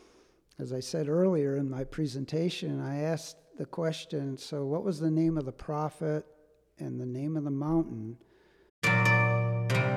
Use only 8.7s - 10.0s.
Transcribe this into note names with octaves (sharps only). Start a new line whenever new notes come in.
A#2 F#3 D5
D5
C3 G3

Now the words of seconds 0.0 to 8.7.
As I said earlier in my presentation, I asked the question so, what was the name of the prophet and the name of the mountain